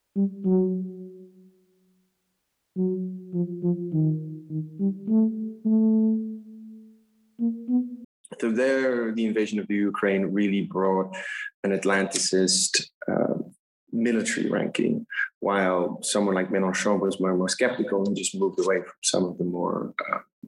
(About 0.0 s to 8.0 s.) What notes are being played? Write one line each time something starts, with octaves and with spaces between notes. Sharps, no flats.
G3
F#3
F#3
F3
F3
D#3
D#3
G3
A3
A3
A#3
B3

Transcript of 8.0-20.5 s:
So there, the invasion of the Ukraine really brought an Atlanticist uh, military ranking, while someone like Mélenchon was more, more skeptical and just moved away from some of the more uh,